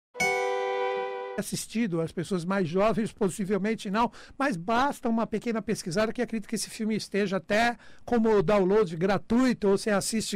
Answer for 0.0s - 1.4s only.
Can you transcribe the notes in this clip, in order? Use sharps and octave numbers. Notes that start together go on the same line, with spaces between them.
G4 B4 F#5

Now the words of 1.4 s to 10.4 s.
assistido, as pessoas mais jovens possivelmente não, mas basta uma pequena pesquisada que acredito que esse filme esteja até como download gratuito ou você assiste